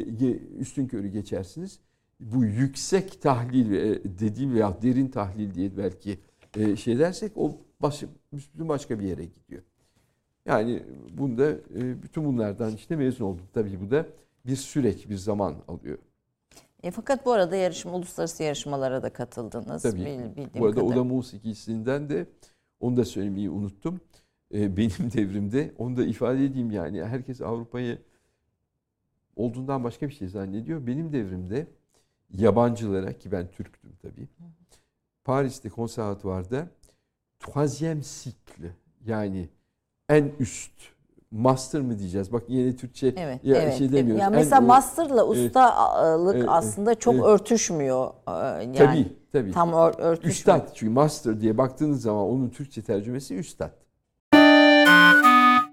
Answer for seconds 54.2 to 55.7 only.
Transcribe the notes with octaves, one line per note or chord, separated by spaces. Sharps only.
D4 D5 D#5 G5
F3 C6 F#6
B3 D#6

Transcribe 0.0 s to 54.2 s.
üstün körü geçersiniz. Bu yüksek tahlil e, dediğim veya derin tahlil diye belki e, şey dersek o başı, başka bir yere gidiyor. Yani bunda bütün bunlardan işte mezun oldum. Tabii bu da bir süreç, bir zaman alıyor. E, fakat bu arada yarışma, uluslararası yarışmalara da katıldınız. Tabii. Bil, bu arada kadar. Oda Musikisi'nden de onu da söylemeyi unuttum. E, benim devrimde onu da ifade edeyim yani. Herkes Avrupa'yı olduğundan başka bir şey zannediyor. Benim devrimde yabancılara ki ben Türktüm tabii. Paris'te konservatuvarda troisième cycle yani en üst master mı diyeceğiz? Bak yine Türkçe evet, ya evet, şey demiyoruz. Yani mesela en, master'la ustalık evet, aslında çok evet. örtüşmüyor. Ee, yani tabii, tabii. Tam ör, örtüşmüyor. Üstad çünkü master diye baktığınız zaman onun Türkçe tercümesi üstad.